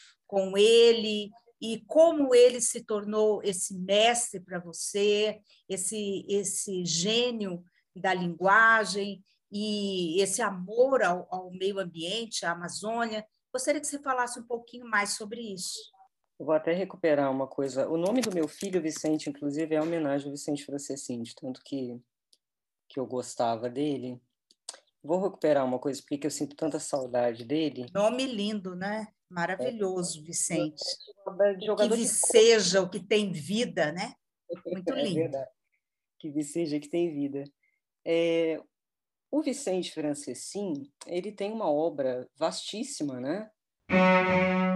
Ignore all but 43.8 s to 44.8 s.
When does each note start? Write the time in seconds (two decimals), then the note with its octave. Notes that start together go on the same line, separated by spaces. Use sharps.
43.91 F#3
44.26 F#3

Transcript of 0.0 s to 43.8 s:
com ele e como ele se tornou esse mestre para você, esse, esse gênio da linguagem e esse amor ao, ao meio ambiente, à Amazônia. Gostaria que você falasse um pouquinho mais sobre isso. Eu vou até recuperar uma coisa. O nome do meu filho, Vicente, inclusive, é homenagem ao Vicente Francescini, tanto que que eu gostava dele. Vou recuperar uma coisa, porque eu sinto tanta saudade dele. Nome lindo, né? Maravilhoso, Vicente. O que viceja, o que tem vida, né? Muito é lindo. É. Que viceja, que tem vida. É, o Vicente Francescin, ele tem uma obra vastíssima, né?